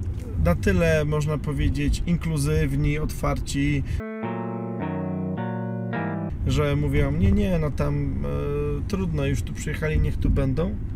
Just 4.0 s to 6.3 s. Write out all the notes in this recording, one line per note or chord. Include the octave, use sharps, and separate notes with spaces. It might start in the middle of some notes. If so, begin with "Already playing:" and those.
Already playing: A3
A#2 F#3
F#2 D#3 F#3
A#2 F#3
G#2 E3 G3 A#3